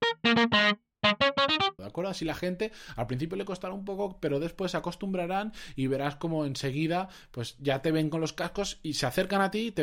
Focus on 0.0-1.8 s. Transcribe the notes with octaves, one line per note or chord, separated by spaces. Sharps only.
A#4
A#3
A#3
G#3
G#3
C#4
C#4
D#4
G4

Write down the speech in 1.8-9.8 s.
¿de acuerdo? Así la gente al principio le costará un poco, pero después se acostumbrarán y verás como enseguida pues ya te ven con los cascos y se acercan a ti, te